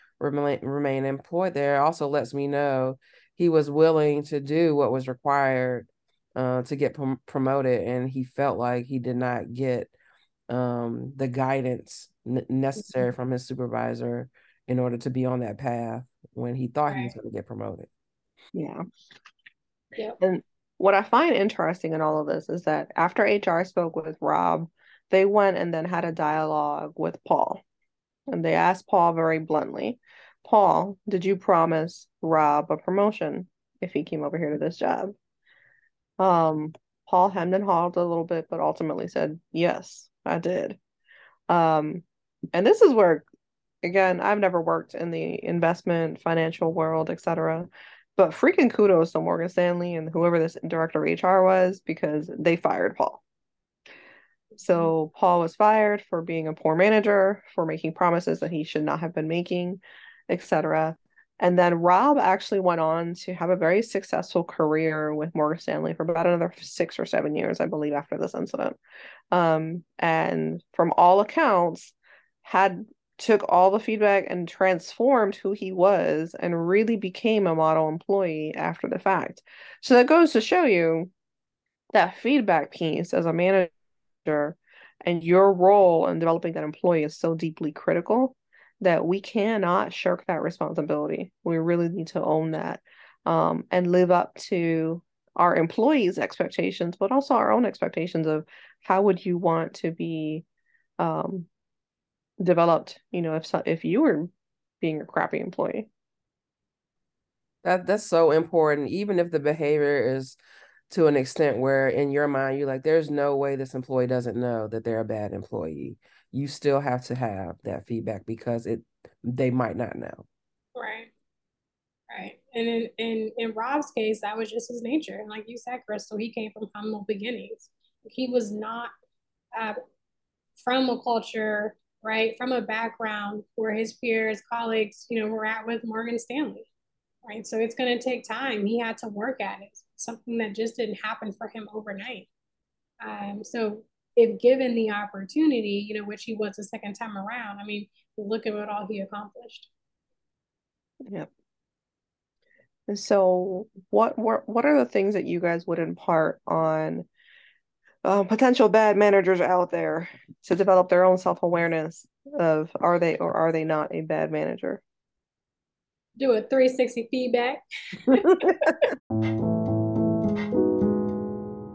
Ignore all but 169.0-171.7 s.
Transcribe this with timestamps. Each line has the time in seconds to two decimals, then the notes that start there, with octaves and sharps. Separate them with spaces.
169.10 A2
169.39 E3 A3
169.68 A2
169.96 E3 A3
170.24 G#3
170.52 B3 D#4 F#4
170.81 G#3